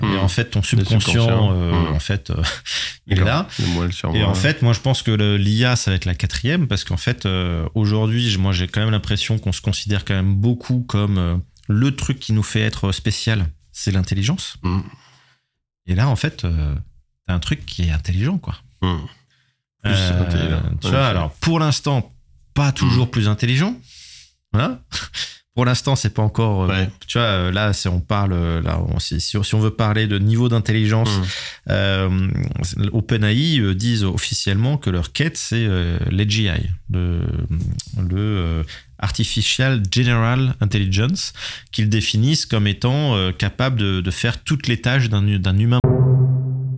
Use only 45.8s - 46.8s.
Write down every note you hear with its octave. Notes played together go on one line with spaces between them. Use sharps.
C3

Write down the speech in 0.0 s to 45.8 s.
Et en fait, ton subconscient, en fait, il est là. Et en fait, moi, je pense que l'IA, ça va être la quatrième, parce qu'en fait, euh, aujourd'hui, moi, j'ai quand même l'impression qu'on se considère quand même beaucoup comme euh, le truc qui nous fait être spécial, c'est l'intelligence. Mm. Et là, en fait, euh, t'as un truc qui est intelligent, quoi. Mm. Plus intelligent. Tu Ouais, vois, c'est- alors, pour l'instant, pas toujours plus intelligent. Voilà. Pour l'instant, c'est pas encore. euh. Tu vois, euh, là, si on parle, euh, là, on- si, on veut parler de niveau d'intelligence, Mm. euh, OpenAI disent officiellement que leur quête c'est euh, l'AGI, le, le euh, Artificial General Intelligence, qu'ils définissent comme étant capable de, de faire toutes les tâches d'un hu- d'un humain